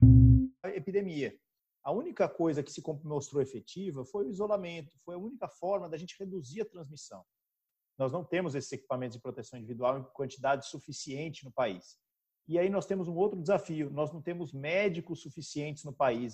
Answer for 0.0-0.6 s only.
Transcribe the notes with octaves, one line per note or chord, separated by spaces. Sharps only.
C2 A#2 C4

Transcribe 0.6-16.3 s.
a epidemia. A única coisa que se mostrou efetiva foi o isolamento, foi a única forma da gente reduzir a transmissão. Nós não temos esses equipamentos de proteção individual em quantidade suficiente no país. E aí nós temos um outro desafio: nós não temos médicos suficientes no país,